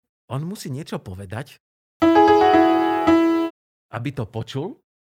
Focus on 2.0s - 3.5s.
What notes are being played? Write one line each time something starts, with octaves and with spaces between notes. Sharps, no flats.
E4
G#4
G#4
F#4
E4
E4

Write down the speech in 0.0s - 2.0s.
on musí niečo povedať,